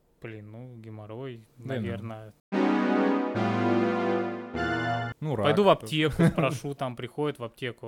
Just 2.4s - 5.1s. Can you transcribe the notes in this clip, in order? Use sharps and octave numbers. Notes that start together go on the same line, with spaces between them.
G3 G#3 B3 C#4 D#4 F#4
A2 G3 B3 F4
E2 A#2 F5 F#6 A6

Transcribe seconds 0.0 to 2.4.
блин, ну, геморрой, Да, наверное.